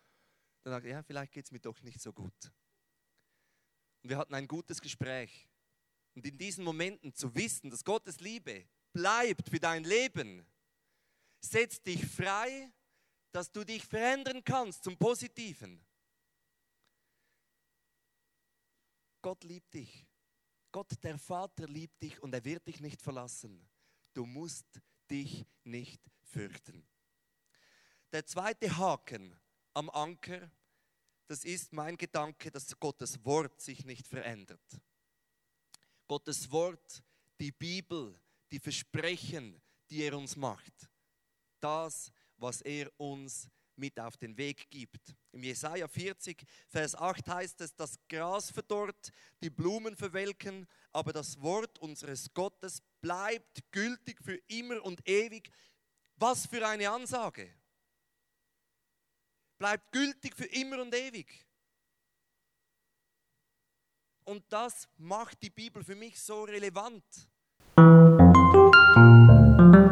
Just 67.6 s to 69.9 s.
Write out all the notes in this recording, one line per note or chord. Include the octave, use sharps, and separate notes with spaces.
E3
F2
C6
G4
F6
A#2
D2
F3
G3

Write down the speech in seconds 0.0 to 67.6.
Dann ich, ja, vielleicht geht es mir doch nicht so gut. Und wir hatten ein gutes Gespräch. Und in diesen Momenten zu wissen, dass Gottes Liebe bleibt für dein Leben, setzt dich frei, dass du dich verändern kannst zum Positiven. Gott liebt dich. Gott, der Vater, liebt dich und er wird dich nicht verlassen. Du musst dich nicht fürchten. Der zweite Haken am Anker, das ist mein Gedanke, dass Gottes Wort sich nicht verändert. Gottes Wort, die Bibel, die Versprechen, die er uns macht, das, was er uns mit auf den Weg gibt. Im Jesaja 40, Vers 8 heißt es: Das Gras verdorrt, die Blumen verwelken, aber das Wort unseres Gottes bleibt gültig für immer und ewig. Was für eine Ansage! Bleibt gültig für immer und ewig. Und das macht die Bibel für mich so relevant.